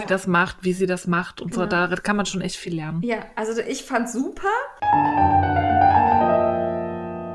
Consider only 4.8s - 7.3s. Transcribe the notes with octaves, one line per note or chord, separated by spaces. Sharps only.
G#5
D3 A5
A5
F#2 G5
G5
D3 F#5
F5
A3 F#5
G5
G#5
A#3 A5
G5
F3 D#5
E5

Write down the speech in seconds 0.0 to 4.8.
sie das macht, wie sie das macht und so. Genau. Da kann man schon echt viel lernen. Ja, also ich fand super.